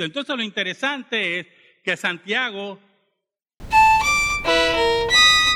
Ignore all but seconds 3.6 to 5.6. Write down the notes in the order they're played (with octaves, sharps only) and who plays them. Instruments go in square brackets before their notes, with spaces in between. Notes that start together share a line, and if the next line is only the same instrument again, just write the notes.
[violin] A5
D6
E4 B4
A#4
D#6 B6